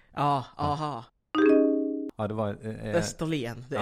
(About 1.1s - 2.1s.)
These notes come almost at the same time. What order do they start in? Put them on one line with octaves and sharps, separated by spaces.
D#4 G4 G#4 C#4 D#5